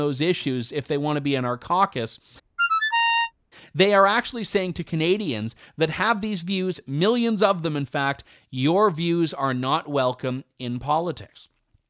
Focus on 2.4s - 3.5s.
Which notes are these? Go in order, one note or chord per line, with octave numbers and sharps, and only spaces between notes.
F6
E6
A6
A#5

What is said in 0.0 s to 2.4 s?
those issues if they want to be in our caucus,